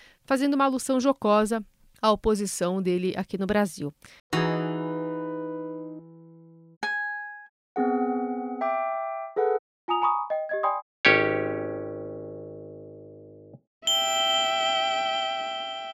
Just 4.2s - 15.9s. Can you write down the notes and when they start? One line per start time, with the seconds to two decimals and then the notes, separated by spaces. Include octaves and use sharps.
4.33 E3 D#4 F#4 G#4 B4
6.83 G#5
7.76 B3 C4 G#4 F#5
8.61 E5 G5 D6
9.36 G#4 A4 B4 F#5
9.88 F4 G#5 A#5 D#6 F7
10.02 G#5 A#5 B5 C#6 D#6
10.30 D#5 G5
10.49 G4 D#5 G#6
10.63 D5 G5 G#5 B5 C6 D#6
11.05 G#1 C#4 G4 C#5
13.87 E5 G5 G7